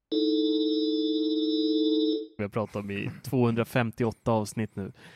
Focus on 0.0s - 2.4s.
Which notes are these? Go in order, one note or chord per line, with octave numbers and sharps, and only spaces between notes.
D#4 E4 A4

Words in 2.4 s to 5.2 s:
vi har pratat om i 258 avsnitt nu.